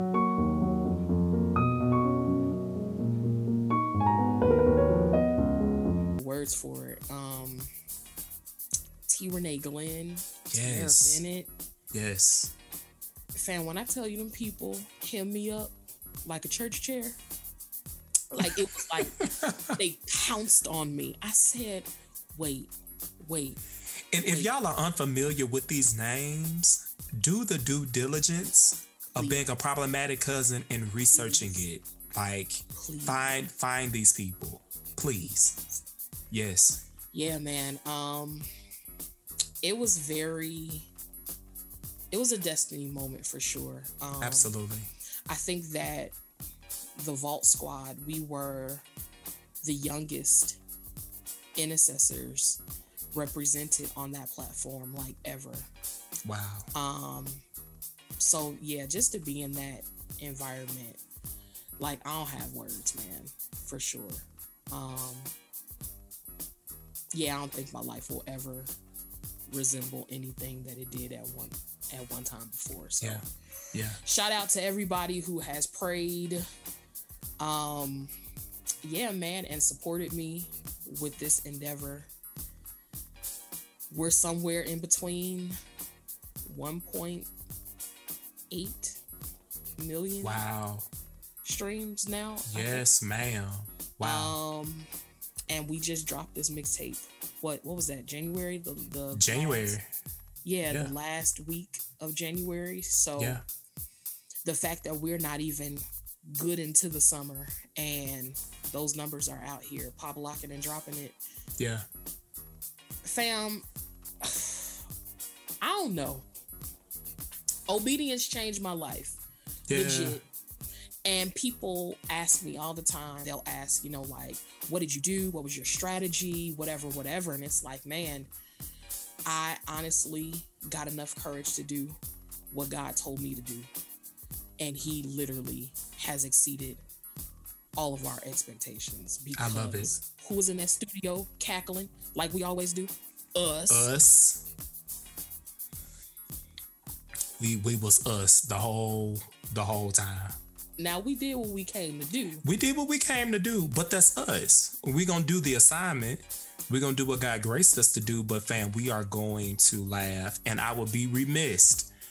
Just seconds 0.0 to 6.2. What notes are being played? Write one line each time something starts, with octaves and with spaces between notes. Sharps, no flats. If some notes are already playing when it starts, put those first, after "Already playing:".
Already playing: F#3
A#3 C#6
D#2
F#3
F2
F2
A#3
B2 D#6
B2
C#6
C#4
F#2
F#2
G#3
A#2
A#2
A#3
D#4 C#6
G#2
G#5
A#5
B3
D#2 B4
A#4
B4
D#2
C#5
F3
B3 D#5
C#2
G#3
F2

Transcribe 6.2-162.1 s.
words for it. Um, T. Renee Glenn, Yes. Bennett. Yes. Fam, when I tell you them people hem me up like a church chair, like it was like they pounced on me. I said, "Wait, wait." And if y'all are unfamiliar with these names, do the due diligence of being a problematic cousin and researching it. Like Please. find find these people. Please. Yes. Yeah, man. Um, it was very. It was a destiny moment for sure. Um, Absolutely. I think that the Vault Squad, we were the youngest intercessors represented on that platform, like ever. Wow. Um, so yeah, just to be in that environment, like I don't have words, man, for sure. Um, yeah, I don't think my life will ever resemble anything that it did at one at one time before. So Yeah. Yeah. shout out to everybody who has prayed um yeah man and supported me with this endeavor we're somewhere in between 1.8 million Wow. streams now Yes, ma'am. Wow. um and we just dropped this mixtape what what was that january the the January. last- yeah, Yeah. the last week of january so Yeah. the fact that we're not even good into the summer and those numbers are out here pop locking and dropping it Yeah. fam i don't know obedience changed my life Yeah. legit and people ask me all the time they'll ask you know like what did you do what was your strategy whatever whatever and it's like man i honestly got enough courage to do what god told me to do and he literally has exceeded all of our expectations I because love it. who was in that studio cackling like we always do us Us. We we was us the whole the whole time. Now we did what we came to do We did what we came to do, but that's us. We're gonna do the assignment. We're gonna do what God graced us to do, but fam, we are going to laugh. And I would be remiss